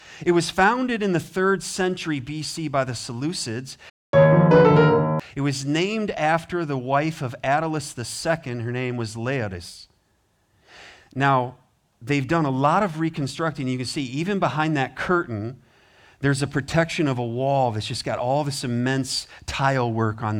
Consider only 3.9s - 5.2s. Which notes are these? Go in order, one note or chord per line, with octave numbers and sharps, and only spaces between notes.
D#2 C#5
F3
D3 B4
A4
D#2
A#4
D#2